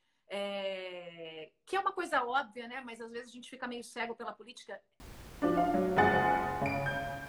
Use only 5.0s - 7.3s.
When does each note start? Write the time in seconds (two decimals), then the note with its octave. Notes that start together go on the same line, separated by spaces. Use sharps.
5.42 F3 D4
5.57 F5
5.74 F#3
5.97 F#1 F3 G#3 G#4 F#5 A6
6.61 C#3 D7
6.86 G6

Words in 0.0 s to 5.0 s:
é... que é uma coisa óbvia, né? Mas às vezes a gente fica meio cego pela política,